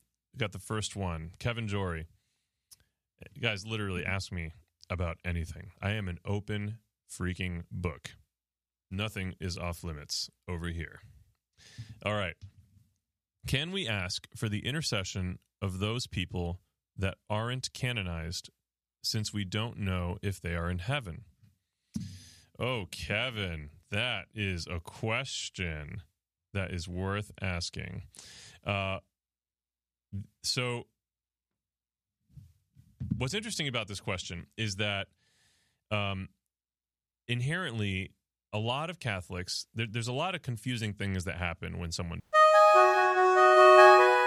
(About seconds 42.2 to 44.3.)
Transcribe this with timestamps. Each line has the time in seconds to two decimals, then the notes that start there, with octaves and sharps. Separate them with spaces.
42.34 D#5
42.54 G#5
42.75 F#4
42.95 F#4
43.16 F#4
43.36 D#5
43.56 F#4
43.78 G#5
43.99 B4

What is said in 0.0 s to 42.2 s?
We got the first one, Kevin Jory. You guys literally ask me about anything. I am an open freaking book. Nothing is off limits over here. All right. Can we ask for the intercession of those people that aren't canonized since we don't know if they are in heaven? Oh, Kevin, that is a question that is worth asking. Uh, so, what's interesting about this question is that um, inherently, a lot of Catholics, there, there's a lot of confusing things that happen when someone